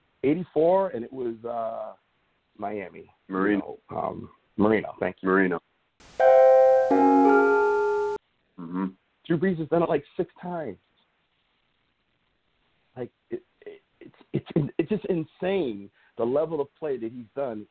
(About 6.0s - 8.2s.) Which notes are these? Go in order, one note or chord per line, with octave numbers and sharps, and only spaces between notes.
C5 E5 F#5 G5 G6
C#4 F#4 A#4 F5 G#5
G#4 A5 F6